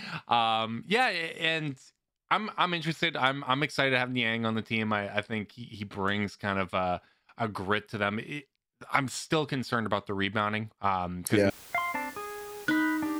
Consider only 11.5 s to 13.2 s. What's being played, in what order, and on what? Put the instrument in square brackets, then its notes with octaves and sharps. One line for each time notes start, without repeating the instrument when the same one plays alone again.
[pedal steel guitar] F5 C6
C4 D4 A5
G#4
[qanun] D#4 [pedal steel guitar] B5 F#6
[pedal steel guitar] D4 G4